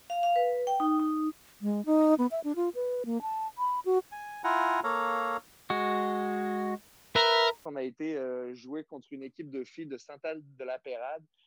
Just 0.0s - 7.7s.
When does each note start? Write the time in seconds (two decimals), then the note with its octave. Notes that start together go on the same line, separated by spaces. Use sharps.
0.10 F5
0.23 F5
0.36 B4
0.67 G5
0.80 D#4
1.00 D#4
1.62 G#3
1.86 D#4
2.18 B3
2.31 E5
2.44 D4
2.56 F4
2.75 B4
3.06 A#3
3.22 A5
3.58 B5
3.85 F#4
4.12 G#5
4.44 E4 F4 F#5 G#5 A#5
4.84 A#3 A4 C#5 F5 A#5
5.70 G#3 F#4
7.16 A#4 B4 E5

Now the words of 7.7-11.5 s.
On a été euh, joué contre une équipe de filles de Sainte-Anne-de-la-Pérade